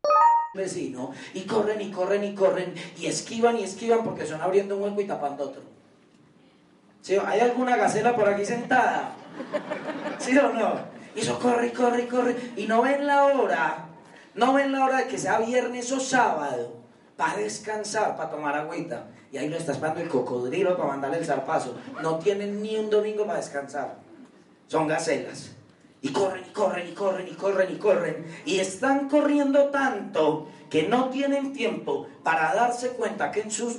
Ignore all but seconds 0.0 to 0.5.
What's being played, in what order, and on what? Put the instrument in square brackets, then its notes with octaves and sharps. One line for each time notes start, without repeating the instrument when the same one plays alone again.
[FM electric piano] D5
D#6
A5
A#5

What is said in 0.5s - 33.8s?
vecino. Y corren y corren y corren y esquivan y esquivan porque son abriendo un hueco y tapando otro. ¿Sí? ¿Hay alguna gacela por aquí sentada? ¿Sí o no? Y eso corre y corre y corre y no ven la hora, no ven la hora de que sea viernes o sábado para descansar, para tomar agüita. Y ahí lo está esperando el cocodrilo para mandarle el zarpazo. No tienen ni un domingo para descansar. Son gacelas. Y corren y corren y corren y corren y corren. Y están corriendo tanto que no tienen tiempo para darse cuenta que en sus